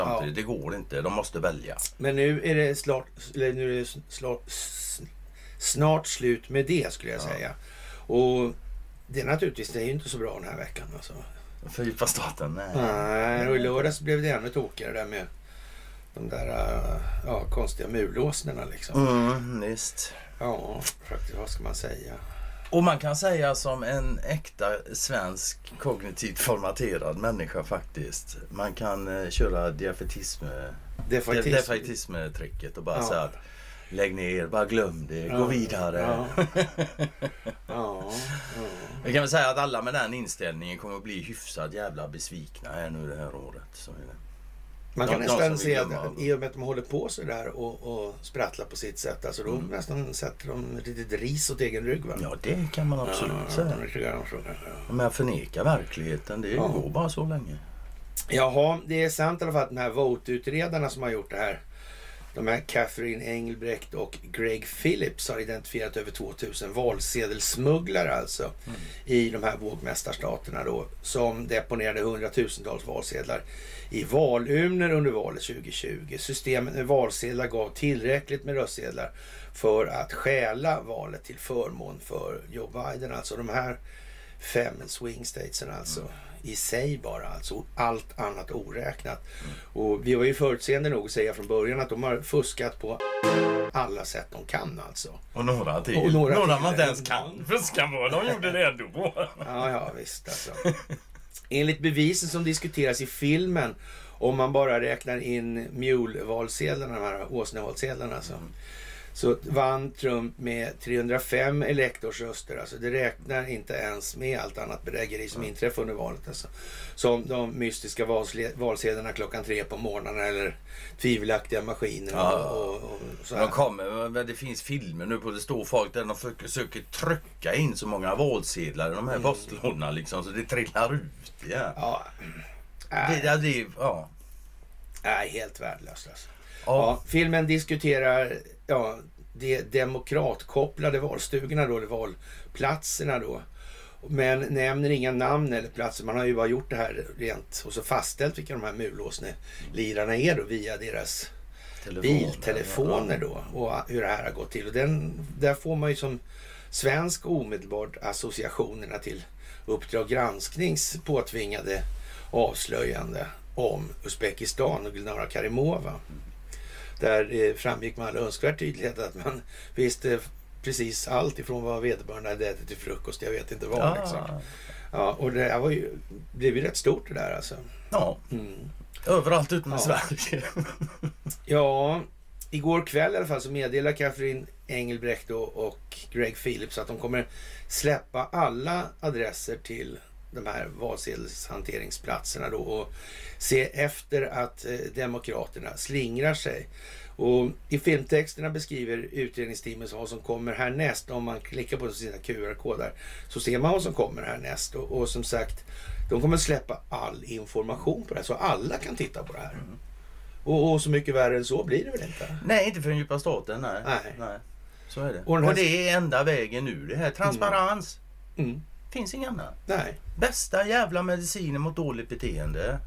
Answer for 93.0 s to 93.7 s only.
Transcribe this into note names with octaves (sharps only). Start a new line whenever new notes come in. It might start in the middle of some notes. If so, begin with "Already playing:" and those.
Already playing: G#4 C5
A2 E3 G#4 C5